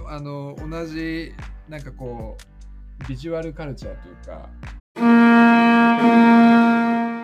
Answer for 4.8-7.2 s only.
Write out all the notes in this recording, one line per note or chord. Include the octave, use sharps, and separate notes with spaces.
A#3
A#3